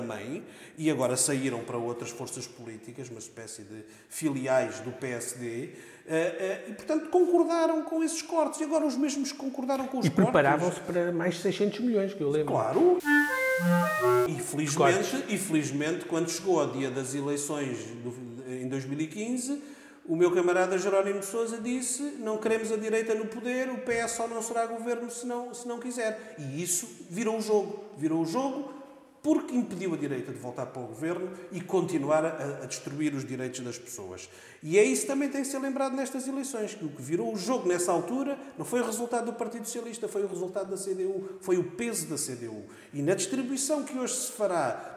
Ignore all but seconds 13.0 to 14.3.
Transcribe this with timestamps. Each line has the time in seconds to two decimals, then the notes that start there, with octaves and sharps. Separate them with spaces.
13.05 D4
13.30 C5
13.59 F3
13.82 D#5
13.99 B2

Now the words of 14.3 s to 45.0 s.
e felizmente, e felizmente quando chegou ao dia das eleições do, em 2015, o meu camarada Jerónimo de Sousa disse não queremos a direita no poder, o PS só não será governo se não, se não quiser. E isso virou o jogo. Virou o jogo porque impediu a direita de voltar para o governo e continuar a, a, destruir os direitos das pessoas. E é isso também tem que ser lembrado nestas eleições, que o que virou o jogo nessa altura não foi o resultado do Partido Socialista, foi o resultado da CDU, foi o peso da CDU. E na distribuição que hoje se fará